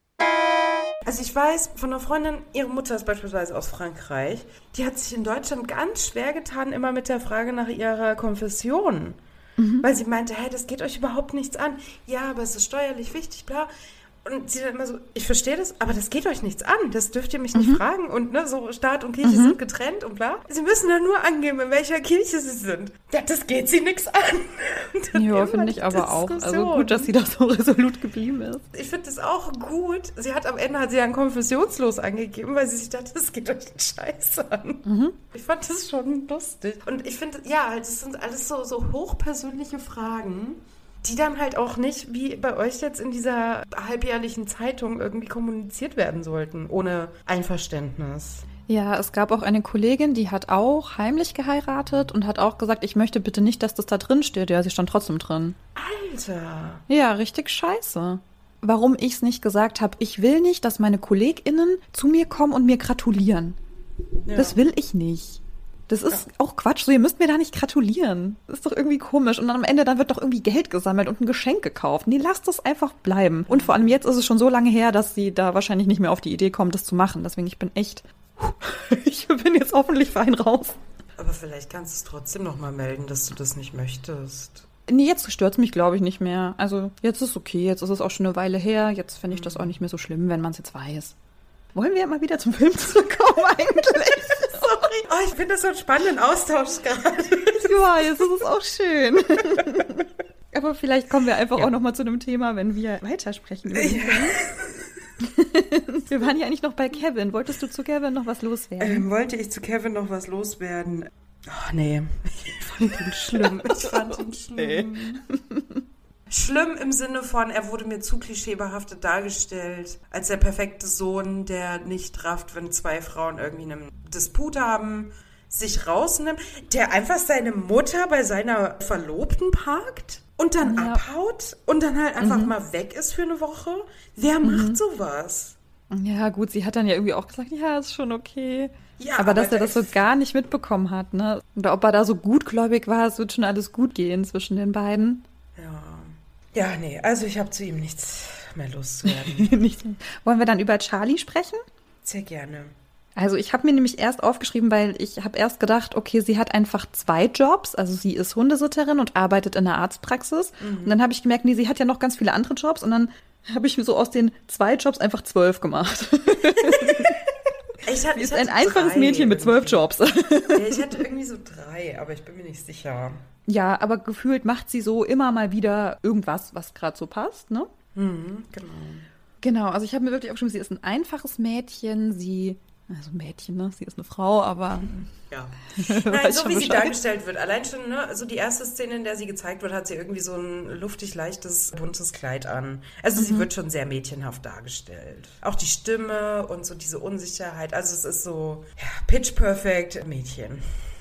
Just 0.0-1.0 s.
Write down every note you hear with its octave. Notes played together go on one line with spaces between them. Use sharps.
E4 F4 D#5 F5 G#5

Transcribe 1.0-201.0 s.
Also ich weiß von einer Freundin, ihre Mutter ist beispielsweise aus Frankreich, die hat sich in Deutschland ganz schwer getan, immer mit der Frage nach ihrer Konfession. Mhm. Weil sie meinte, hey, das geht euch überhaupt nichts an. Ja, aber es ist steuerlich wichtig, bla. Und sie dann immer so, ich verstehe das, aber das geht euch nichts an. Das dürft ihr mich nicht Mhm. fragen. Und ne, so Staat und Kirche sind getrennt und bla. Sie müssen dann nur angeben, in welcher Kirche sie sind. Ja, das geht sie nichts an. Dann Ja, finde ich aber auch. Also gut, dass sie da so resolut geblieben ist. Ich finde das auch gut. Sie hat am Ende hat sie ja ein Konfessionslos angegeben, weil sie sich dachte, das geht euch den Scheiß an. Mhm. Ich fand das schon lustig. Und ich finde, ja, halt, das sind alles so, so hochpersönliche Fragen, die dann halt auch nicht, wie bei euch jetzt in dieser halbjährlichen Zeitung, irgendwie kommuniziert werden sollten, ohne Einverständnis. Ja, es gab auch eine Kollegin, die hat auch heimlich geheiratet und hat auch gesagt, ich möchte bitte nicht, dass das da drin steht. Ja, sie stand trotzdem drin. Alter. Ja, richtig scheiße. Warum ich es nicht gesagt habe, ich will nicht, dass meine KollegInnen zu mir kommen und mir gratulieren. Ja. Das will ich nicht. Das ist auch Quatsch. So, ihr müsst mir da nicht gratulieren. Das ist doch irgendwie komisch. Und dann am Ende, dann wird doch irgendwie Geld gesammelt und ein Geschenk gekauft. Nee, lasst das einfach bleiben. Und vor allem jetzt ist es schon so lange her, dass sie da wahrscheinlich nicht mehr auf die Idee kommt, das zu machen. Deswegen, ich bin echt, ich bin jetzt hoffentlich fein raus. Aber vielleicht kannst du es trotzdem nochmal melden, dass du das nicht möchtest. Nee, jetzt stört's mich, glaube ich, nicht mehr. Also, jetzt ist okay. Jetzt ist es auch schon eine Weile her. Jetzt finde ich das auch nicht mehr so schlimm, wenn man es jetzt weiß. Wollen wir mal wieder zum Film zurückkommen eigentlich? Sorry. Oh, ich finde das so einen spannenden Austausch gerade. Weiß, das ist auch schön. Aber vielleicht kommen wir einfach Ja. auch noch mal zu einem Thema, wenn wir weitersprechen über Film. Wir waren ja eigentlich noch bei Kevin. Wolltest du zu Kevin noch was loswerden? Ähm, wollte ich zu Kevin noch was loswerden? Oh, nee. Ich fand ihn schlimm. Ich fand ihn schlimm. Schlimm im Sinne von, er wurde mir zu klischeebehaftet dargestellt, als der perfekte Sohn, der nicht rafft, wenn zwei Frauen irgendwie einen Disput haben, sich rausnimmt, der einfach seine Mutter bei seiner Verlobten parkt und dann Ja. abhaut und dann halt einfach mal weg ist für eine Woche. Wer macht sowas? Ja, gut, sie hat dann ja irgendwie auch gesagt, ja, ist schon okay. Ja, aber dass aber er das so gar nicht mitbekommen hat, ne? Oder ob er da so gutgläubig war, es wird schon alles gut gehen zwischen den beiden. Ja. Ja, nee, also ich habe zu ihm nichts mehr loszuwerden. Wollen wir dann über Charlie sprechen? Sehr gerne. Also ich habe mir nämlich erst aufgeschrieben, weil ich habe erst gedacht, okay, sie hat einfach zwei Jobs. Also sie ist Hundesitterin und arbeitet in der Arztpraxis. Und dann habe ich gemerkt, nee, sie hat ja noch ganz viele andere Jobs. Und dann habe ich mir so aus den zwei Jobs einfach zwölf gemacht. Ich hatte, Sie ist ein einfaches Mädchen mit zwölf. Jobs. Ich hatte irgendwie so drei, aber ich bin mir nicht sicher. Ja, aber gefühlt macht sie so immer mal wieder irgendwas, was gerade so passt, ne? Mhm, genau. Genau, also ich habe mir wirklich aufgeschrieben, sie ist ein einfaches Mädchen, sie, also Mädchen, ne? Sie ist eine Frau, aber Ja. Nein, so wie sie Bescheid. dargestellt wird. Allein schon, ne, also die erste Szene, in der sie gezeigt wird, hat sie irgendwie so ein luftig leichtes, buntes Kleid an. Also Mhm. sie wird schon sehr mädchenhaft dargestellt. Auch die Stimme und so diese Unsicherheit. Also es ist so ja, pitch perfect Mädchen.